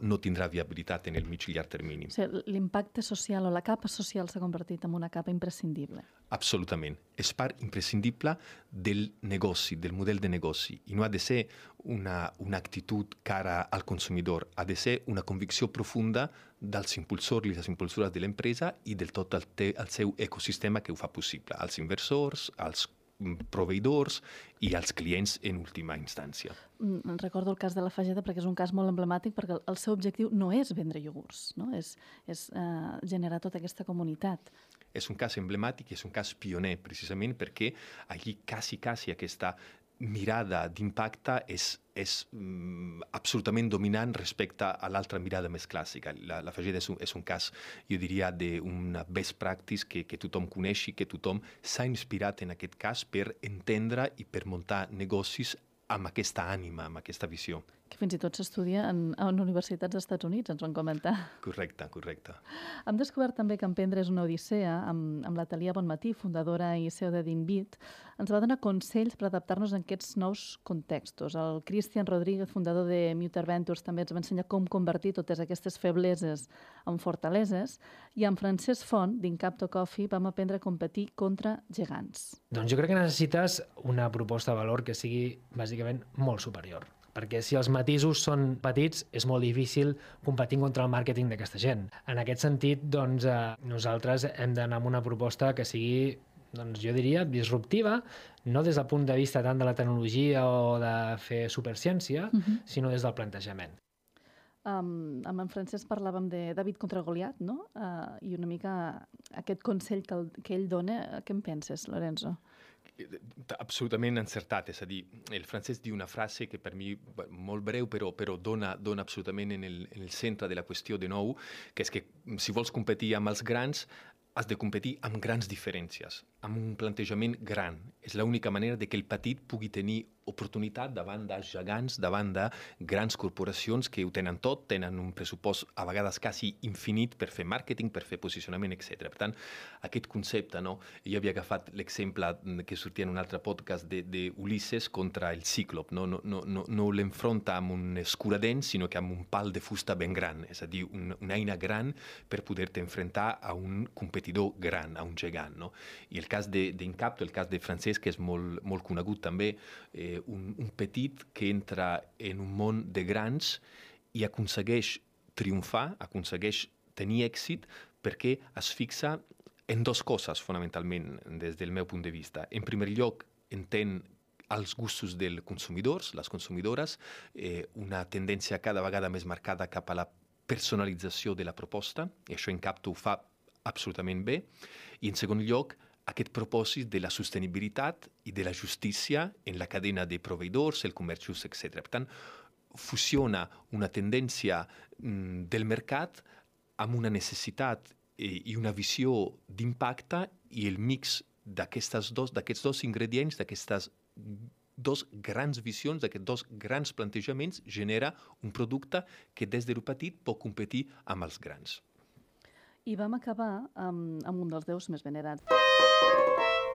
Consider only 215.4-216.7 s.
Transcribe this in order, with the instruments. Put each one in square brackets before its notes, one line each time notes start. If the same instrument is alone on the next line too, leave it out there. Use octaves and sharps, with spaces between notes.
[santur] C5 [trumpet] D#5
[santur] C5
C5
C#5
D5
C#5
C5
[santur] A#4 [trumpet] E5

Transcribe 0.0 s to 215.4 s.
no tindrà viabilitat en el mig i llarg termini. O sigui, l'impacte social o la capa social s'ha convertit en una capa imprescindible. Absolutament. És part imprescindible del negoci, del model de negoci. I no ha de ser una, una actitud cara al consumidor, ha de ser una convicció profunda dels impulsors i les impulsores de l'empresa i del tot el, te, el seu ecosistema que ho fa possible, als inversors, als proveïdors i als clients en última instància. Mm, recordo el cas de la Fageda perquè és un cas molt emblemàtic perquè el seu objectiu no és vendre iogurts, no? és, és uh, generar tota aquesta comunitat. És un cas emblemàtic, és un cas pioner precisament perquè allí quasi, quasi aquesta mirada d'impacte és, és mm, absolutament dominant respecte a l'altra mirada més clàssica. La, la Fageda és un, és un cas, jo diria, d'una best practice que, que tothom coneixi, que tothom s'ha inspirat en aquest cas per entendre i per muntar negocis amb aquesta ànima, amb aquesta visió que fins i tot s'estudia en, en universitats dels Estats Units, ens van comentar. Correcte, correcte. Hem descobert també que Emprendre és una odissea, amb, amb la Talia Bonmatí, fundadora i CEO de Dinbit, ens va donar consells per adaptar-nos a aquests nous contextos. El Christian Rodríguez, fundador de Muter Ventures, també ens va ensenyar com convertir totes aquestes febleses en fortaleses, i amb Francesc Font, d'Incapto Coffee, vam aprendre a competir contra gegants. Doncs jo crec que necessites una proposta de valor que sigui bàsicament molt superior perquè si els matisos són petits és molt difícil competir contra el màrqueting d'aquesta gent. En aquest sentit, doncs, eh, nosaltres hem d'anar amb una proposta que sigui doncs jo diria disruptiva, no des del punt de vista tant de la tecnologia o de fer superciència, uh mhm. -huh. sinó des del plantejament. Um, amb en Francesc parlàvem de David contra Goliat, no? Uh, I una mica aquest consell que, el, que ell dona, què en penses, Lorenzo? absolutament encertat, és a dir, el francès diu una frase que per mi molt breu però, però dona, dona absolutament en el, en el centre de la qüestió de nou, que és que si vols competir amb els grans has de competir amb grans diferències, amb un plantejament gran. És l'única manera de que el petit pugui tenir oportunitat davant de gegants, davant de grans corporacions que ho tenen tot, tenen un pressupost a vegades quasi infinit per fer màrqueting, per fer posicionament, etc. Per tant, aquest concepte, no? jo havia agafat l'exemple que sortia en un altre podcast d'Ulisses contra el cíclop, no, no, no, no, no l'enfronta amb un escuradent, sinó que amb un pal de fusta ben gran, és a dir, un, una eina gran per poder-te enfrontar a un competidor gran, a un gegant. No? I el cas d'Incapto, el cas de Francesc, que és molt, molt conegut també, eh, un, un petit que entra en un món de grans i aconsegueix triomfar, aconsegueix tenir èxit perquè es fixa en dues coses, fonamentalment, des del meu punt de vista. En primer lloc, entén als gustos dels consumidors, les consumidores, eh, una tendència cada vegada més marcada cap a la personalització de la proposta, i això en Capto ho fa absolutament bé, i en segon lloc, aquest propòsit de la sostenibilitat i de la justícia en la cadena de proveïdors, el comerç just, etc. Per tant, fusiona una tendència mm, del mercat amb una necessitat eh, i una visió d'impacte i el mix d'aquests dos, dos ingredients, d'aquestes dos grans visions, d'aquests dos grans plantejaments, genera un producte que des de petit pot competir amb els grans. I vam acabar amb, amb un dels déus més venerats